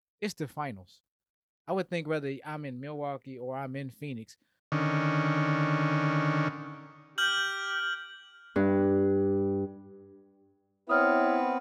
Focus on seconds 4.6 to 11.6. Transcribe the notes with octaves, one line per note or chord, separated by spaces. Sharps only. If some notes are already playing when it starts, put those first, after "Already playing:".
D3 D#3 C#4
G4 F6 G6 F#7
G2
B3 C4 E4 B4 C#5 D#6 F6